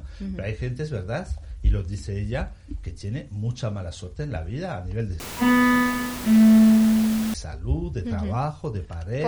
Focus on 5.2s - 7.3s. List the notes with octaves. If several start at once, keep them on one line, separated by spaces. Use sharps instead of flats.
B3
A3